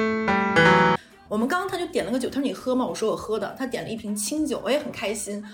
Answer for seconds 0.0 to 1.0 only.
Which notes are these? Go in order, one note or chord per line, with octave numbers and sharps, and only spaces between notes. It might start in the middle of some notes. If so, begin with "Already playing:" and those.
Already playing: A3
G3
E3
F#3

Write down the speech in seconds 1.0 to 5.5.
我们刚刚他就点了个酒，他说你喝吗？我说我喝的。他点了一瓶清酒，我也很开心。